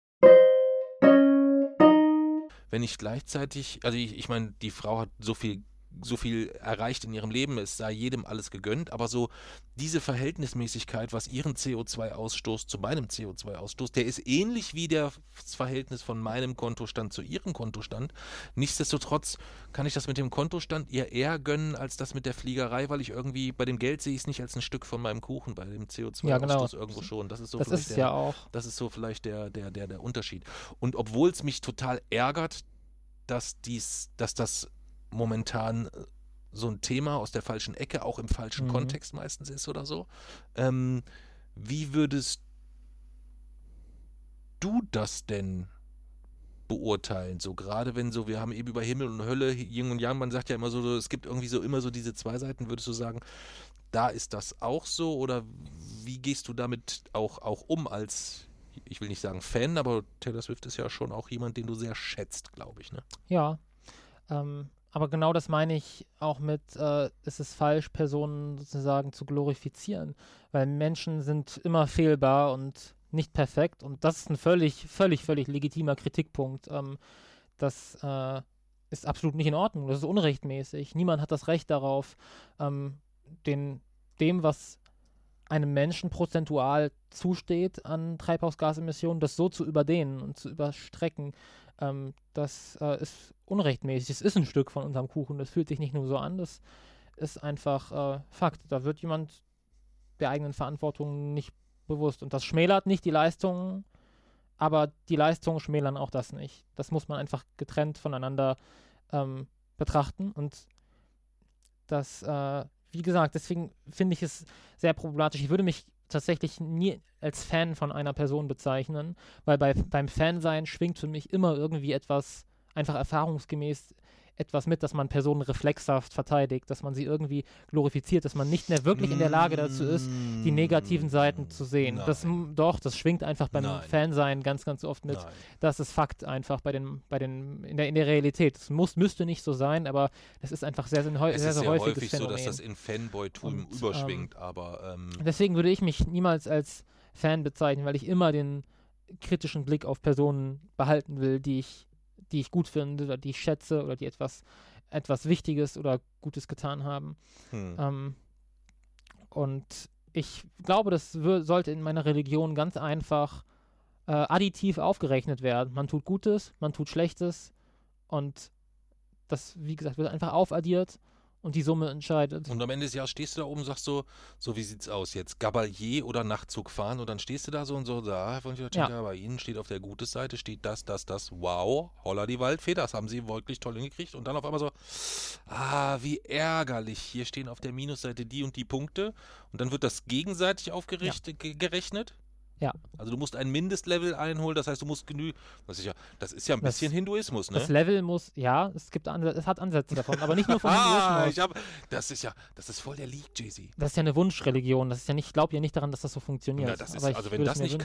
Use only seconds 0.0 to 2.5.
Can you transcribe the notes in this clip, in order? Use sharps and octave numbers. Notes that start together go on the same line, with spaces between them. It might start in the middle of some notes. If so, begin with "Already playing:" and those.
C5 D#5
C#4 C#5 D#5
D#4 D#5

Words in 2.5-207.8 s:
wenn nicht gleichzeitig, also ich, ich meine, die Frau hat so viel so viel erreicht in ihrem Leben, es sei jedem alles gegönnt, aber so diese Verhältnismäßigkeit, was ihren CO2-Ausstoß zu meinem CO2-Ausstoß, der ist ähnlich wie das Verhältnis von meinem Kontostand zu ihrem Kontostand. Nichtsdestotrotz kann ich das mit dem Kontostand ihr eher gönnen als das mit der Fliegerei, weil ich irgendwie bei dem Geld sehe ich es nicht als ein Stück von meinem Kuchen, bei dem CO2-Ausstoß Ja, genau. irgendwo schon. Das ist so Das vielleicht ist der, ja auch. das ist so vielleicht der, der, der, der Unterschied. Und obwohl es mich total ärgert, dass dies, dass das momentan äh, so ein Thema aus der falschen Ecke, auch im falschen Mhm. Kontext meistens ist oder so. Ähm, wie würdest du das denn beurteilen? So gerade wenn so, wir haben eben über Himmel und Hölle, Yin und Yang, man sagt ja immer so, so, es gibt irgendwie so immer so diese zwei Seiten, würdest du sagen, da ist das auch so oder wie gehst du damit auch, auch um als, ich will nicht sagen Fan, aber Taylor Swift ist ja schon auch jemand, den du sehr schätzt, glaube ich, ne? Ja. Ähm, aber genau das meine ich auch mit, äh, es ist falsch, Personen sozusagen zu glorifizieren. Weil Menschen sind immer fehlbar und nicht perfekt. Und das ist ein völlig, völlig, völlig legitimer Kritikpunkt. Ähm, das äh, ist absolut nicht in Ordnung. Das ist unrechtmäßig. Niemand hat das Recht darauf, ähm, den, dem, was einem Menschen prozentual zusteht an Treibhausgasemissionen, das so zu überdehnen und zu überstrecken, ähm, das äh, ist unrechtmäßig. Es ist ein Stück von unserem Kuchen. Das fühlt sich nicht nur so an, das ist einfach äh, Fakt. Da wird jemand der eigenen Verantwortung nicht bewusst. Und das schmälert nicht die Leistungen, aber die Leistungen schmälern auch das nicht. Das muss man einfach getrennt voneinander ähm, betrachten. Und das, äh, wie gesagt, deswegen finde ich es sehr problematisch. Ich würde mich tatsächlich nie als Fan von einer Person bezeichnen, weil bei, beim Fansein schwingt für mich immer irgendwie etwas, einfach erfahrungsgemäß etwas mit, dass man Personen reflexhaft verteidigt, dass man sie irgendwie glorifiziert, dass man nicht mehr wirklich in der Lage dazu ist, die negativen Seiten zu sehen. Das, doch, das schwingt einfach beim Nein. Fansein ganz, ganz oft mit. Nein. Das ist Fakt einfach bei den, bei den, in der, in der Realität. Es muss, müsste nicht so sein, aber es ist einfach sehr, sehr, häu- Es sehr, ist sehr sehr häufig so, Phänomen. dass das in Fanboy-Tum Und, überschwingt, aber ähm, Deswegen würde ich mich niemals als Fan bezeichnen, weil ich immer den kritischen Blick auf Personen behalten will, die ich, die ich gut finde oder die ich schätze oder die etwas, etwas Wichtiges oder Gutes getan haben. hm. Ähm, und ich glaube, das sollte in meiner Religion ganz einfach äh, additiv aufgerechnet werden. Man tut Gutes, man tut Schlechtes und das, wie gesagt, wird einfach aufaddiert und die Summe entscheidet. Und am Ende des Jahres stehst du da oben und sagst so, so wie sieht's aus jetzt? Gabalier oder Nachtzug fahren und dann stehst du da so und so, da, von Ja. ja. bei Ihnen steht auf der gutes Seite, steht das, das, das, wow, holla die Waldfee, das haben Sie wirklich toll hingekriegt und dann auf einmal so, ah, wie ärgerlich, hier stehen auf der Minusseite die und die Punkte und dann wird das gegenseitig aufgerechnet, ge- gerechnet. Ja. Also du musst ein Mindestlevel einholen, das heißt, du musst genügen, das ist ja, das ist ja ein Das- bisschen Hinduismus, ne? Das Level muss, ja, es gibt Anse es hat Ansätze davon, aber nicht nur von Ah, Hinduismus. ich hab, das ist ja, das ist voll der Leak, Jay-Z. Das ist ja eine Wunschreligion. Das ist ja nicht, ich glaube ja nicht daran, dass das so funktioniert. Ja, das ist, also wenn das nicht wünschen.